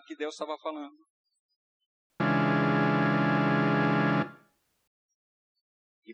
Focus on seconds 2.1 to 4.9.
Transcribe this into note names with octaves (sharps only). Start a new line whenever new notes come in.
C#3 E3 G#3 D4 F4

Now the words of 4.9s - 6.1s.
E